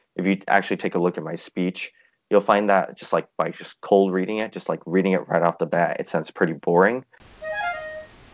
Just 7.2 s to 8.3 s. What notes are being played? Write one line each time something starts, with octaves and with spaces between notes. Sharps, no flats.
D#5
G#5
F5
D#5